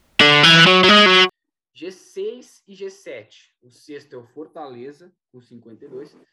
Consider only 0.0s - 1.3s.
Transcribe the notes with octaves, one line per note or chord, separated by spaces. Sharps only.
D3
E3
F#3
F#3
G#3
F#3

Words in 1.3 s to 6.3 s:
G6 e G7. O sexto é o Fortaleza, com 52,